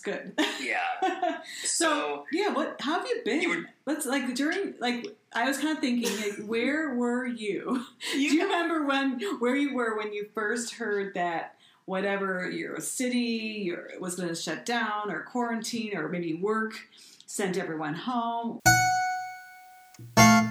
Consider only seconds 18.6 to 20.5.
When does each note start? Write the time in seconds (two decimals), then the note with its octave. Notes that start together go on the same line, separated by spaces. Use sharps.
18.66 F#5
20.17 A3 F5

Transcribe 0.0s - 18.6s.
Good. Yeah. so So yeah, what? How have you been? You were- Let's like during like I was kind of thinking like where were you? Do you remember when where you were when you first heard that whatever your city your, was going to shut down or quarantine or maybe work sent everyone home?